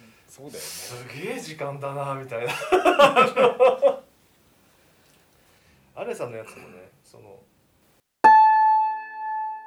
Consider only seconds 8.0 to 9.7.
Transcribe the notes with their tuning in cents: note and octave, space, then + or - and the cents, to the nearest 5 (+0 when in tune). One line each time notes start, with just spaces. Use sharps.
A5 -20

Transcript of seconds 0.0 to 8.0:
そうだよね。すげえ時間だなみたいなアレさんのやつもねその